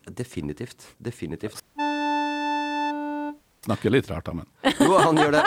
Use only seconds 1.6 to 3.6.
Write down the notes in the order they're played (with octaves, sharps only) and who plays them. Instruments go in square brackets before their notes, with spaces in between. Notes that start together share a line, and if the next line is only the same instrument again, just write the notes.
[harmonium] D4 [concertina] A5